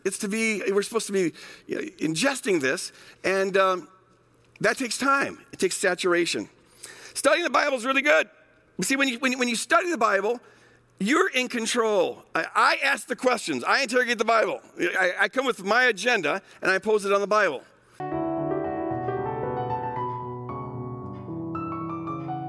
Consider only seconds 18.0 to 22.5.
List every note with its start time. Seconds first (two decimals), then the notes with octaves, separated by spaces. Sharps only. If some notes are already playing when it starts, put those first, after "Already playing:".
Already playing: D3 F#4
18.12 D2 E4
18.38 D3 F#4
18.51 G4
18.64 D2 F#4
18.77 E4
18.90 B2 F#4
19.08 G4
19.17 C#2
19.26 A4
19.43 B2 B4
19.57 F#5
19.69 B2 A5
19.83 A5
19.96 B2 B5
20.22 B2
20.49 C#2 C#6
20.75 B2
21.02 G2
21.28 E3
21.54 G2 E6
21.72 C#6
21.81 E3
21.89 D6
22.07 C#3 D6
22.28 F#5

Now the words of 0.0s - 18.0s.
It's to be, we're supposed to be you ingesting this, and um, that takes time. It takes saturation. Studying the Bible is really good. See, when you, when, when you study the Bible, you're in control. I, I ask the questions, I interrogate the Bible. I, I come with my agenda and I pose it on the Bible.